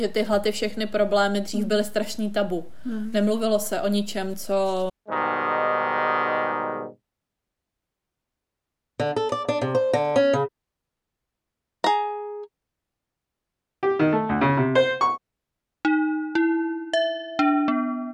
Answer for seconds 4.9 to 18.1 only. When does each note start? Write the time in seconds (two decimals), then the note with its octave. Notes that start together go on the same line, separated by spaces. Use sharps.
5.09 G#2 B2 D#3 G3 G#3
9.00 D3
9.16 A4
9.32 D5
9.49 D4
9.61 C3
9.75 C5
9.93 D3
10.16 C#4
10.33 C#3
11.84 G#4 A#5
13.83 G4
13.99 D#3
14.12 A3
14.29 D2
14.41 C#3
14.57 C3
14.75 C5
15.01 C#6
15.85 D#4
16.35 E4
16.93 E5
17.39 D4
17.68 B3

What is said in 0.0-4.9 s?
že tyhle ty všechny problémy dřív byly strašný tabu. Hmm. Nemluvilo se o ničem, co,